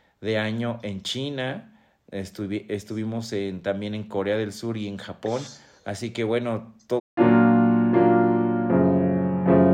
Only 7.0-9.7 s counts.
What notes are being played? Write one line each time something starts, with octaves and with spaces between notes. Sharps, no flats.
A#2 F#3 A#3 D4 F4
A#2 F#3 A#3 D4 F4
F#2 C#3 F3 A3
F#2 C#3 F3 A3